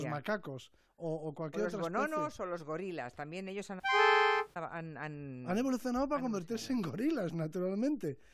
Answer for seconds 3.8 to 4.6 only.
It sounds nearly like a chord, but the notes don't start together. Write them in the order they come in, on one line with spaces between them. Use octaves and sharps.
G5 C6 G#4 A4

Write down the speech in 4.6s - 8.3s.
Han, han, evolucionado para convertirse en gorilas, naturalmente.